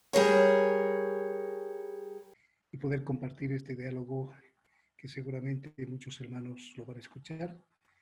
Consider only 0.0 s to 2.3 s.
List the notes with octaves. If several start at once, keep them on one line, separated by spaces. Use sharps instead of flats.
G3 G#4 A#4 C#5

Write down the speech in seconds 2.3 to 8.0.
y poder compartir este diálogo que seguramente muchos hermanos lo van a escuchar.